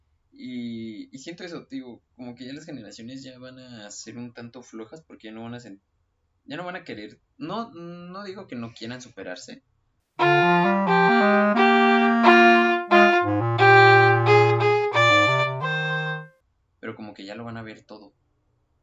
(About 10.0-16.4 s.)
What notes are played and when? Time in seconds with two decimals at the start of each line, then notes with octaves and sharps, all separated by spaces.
10.19 D3 F4
10.42 F3
10.65 G3
10.87 F3 G4
11.09 A#3
11.21 G#3
11.55 A#3 G4
12.23 F4
12.90 G#3 F4
13.24 G#2
13.41 A#2
13.58 A#2 G4
14.26 G#4
14.60 G#4
14.93 A#2 D5
15.11 G#2
15.27 C3
15.44 C3
15.61 D#3 C5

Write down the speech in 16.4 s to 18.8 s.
pero como que ya lo van a ver todo.